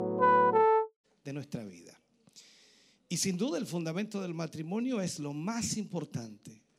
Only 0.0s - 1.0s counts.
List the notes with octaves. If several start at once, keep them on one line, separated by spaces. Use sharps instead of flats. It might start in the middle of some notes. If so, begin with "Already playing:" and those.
Already playing: A2 F#3 B3
B4
A4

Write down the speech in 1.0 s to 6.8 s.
de nuestra vida. Y sin duda el fundamento del matrimonio es lo más importante,